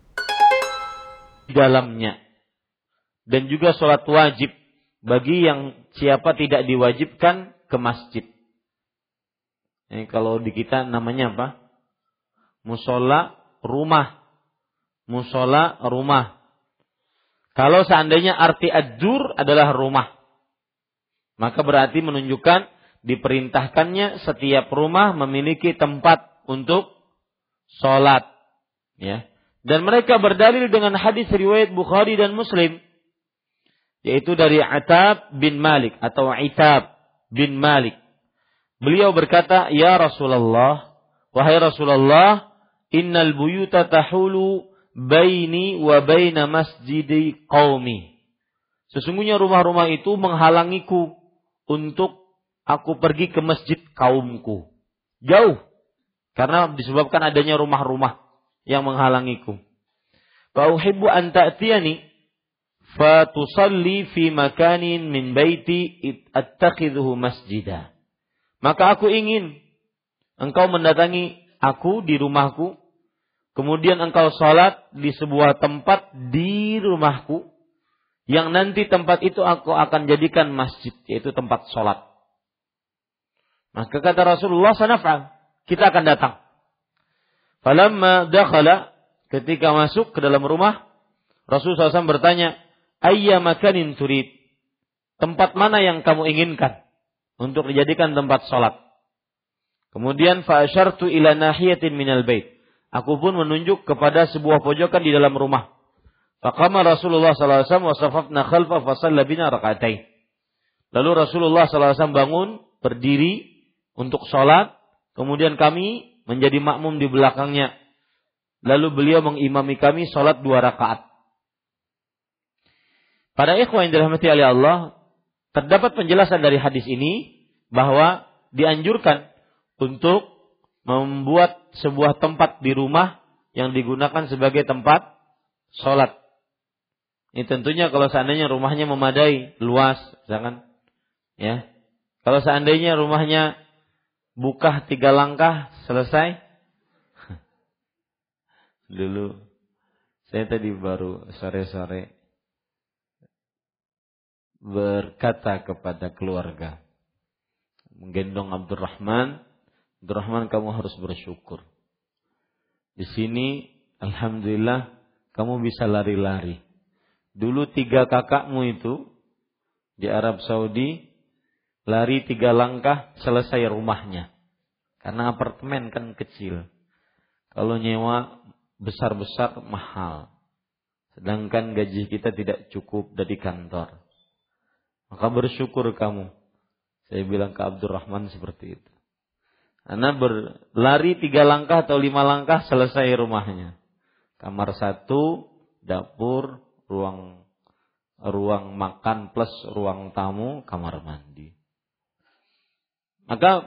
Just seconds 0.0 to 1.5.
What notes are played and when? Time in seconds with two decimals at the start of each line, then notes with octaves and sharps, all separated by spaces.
0.18 F#6
0.29 G#5
0.40 G#5
0.51 C5
0.62 E6